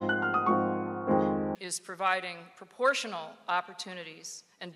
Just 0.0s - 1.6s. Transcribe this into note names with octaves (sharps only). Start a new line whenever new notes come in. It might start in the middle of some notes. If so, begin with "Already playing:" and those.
Already playing: G#2 F3 C4 C6
F#6
F6
D#6
G#2 F3 C4 C#6
F2 D#3 G#3 C4